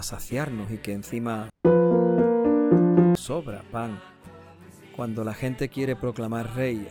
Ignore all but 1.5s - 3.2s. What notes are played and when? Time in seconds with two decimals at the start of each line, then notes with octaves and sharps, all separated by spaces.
1.65 F3 B4
1.91 A#3
2.18 A#3
2.45 D4
2.71 F3
2.97 F3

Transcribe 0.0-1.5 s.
saciarnos y que encima